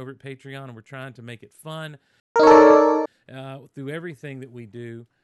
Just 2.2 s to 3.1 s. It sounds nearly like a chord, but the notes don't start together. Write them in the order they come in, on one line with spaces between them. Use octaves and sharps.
A#4 D#4 C#5 A4 D5